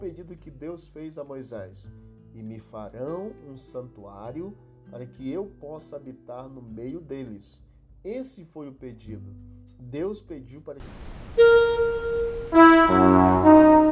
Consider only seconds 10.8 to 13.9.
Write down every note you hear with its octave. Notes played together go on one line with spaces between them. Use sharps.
A#4
E4
F#2
D#4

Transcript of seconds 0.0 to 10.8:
pedido que Deus fez a Moisés? E me farão um santuário para que eu possa habitar no meio deles. Esse foi o pedido. Deus pediu para